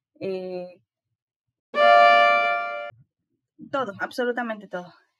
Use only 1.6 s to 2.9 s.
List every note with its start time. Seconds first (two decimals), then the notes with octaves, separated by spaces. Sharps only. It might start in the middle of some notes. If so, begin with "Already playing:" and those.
1.75 D5 F5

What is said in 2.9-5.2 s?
todo, absolutamente todo.